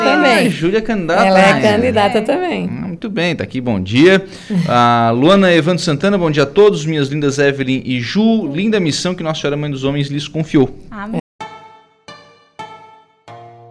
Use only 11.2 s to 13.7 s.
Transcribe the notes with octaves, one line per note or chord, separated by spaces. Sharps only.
A4
D5
A4
A#2